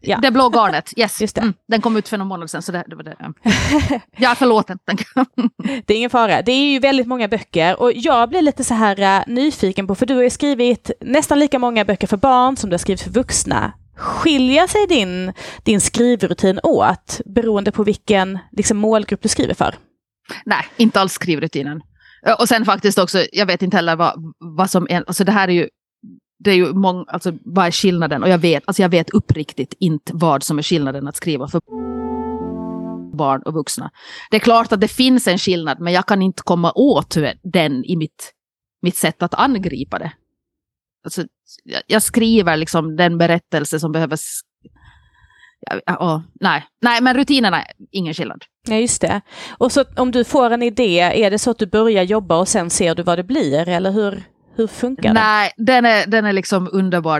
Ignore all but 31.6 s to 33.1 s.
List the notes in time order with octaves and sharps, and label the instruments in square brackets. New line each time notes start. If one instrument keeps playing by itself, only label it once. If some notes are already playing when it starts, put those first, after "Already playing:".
[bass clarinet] D#2 [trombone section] C3 G4 A4 [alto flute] B3
[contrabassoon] F2 [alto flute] A3